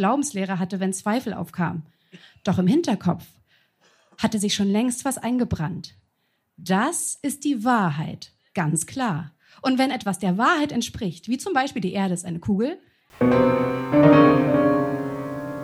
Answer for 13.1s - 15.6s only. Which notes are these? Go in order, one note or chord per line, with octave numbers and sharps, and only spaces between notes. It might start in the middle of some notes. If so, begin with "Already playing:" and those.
B2 B3
C3 C4
D3 D4
D#3 D#4
C#3 C#4
C3 C4
D4
C#3 C#4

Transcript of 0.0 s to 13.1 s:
Glaubenslehre hatte, wenn Zweifel aufkamen. Doch im Hinterkopf hatte sich schon längst was eingebrannt. Das ist die Wahrheit, ganz klar. Und wenn etwas der Wahrheit entspricht, wie zum Beispiel die Erde ist eine Kugel,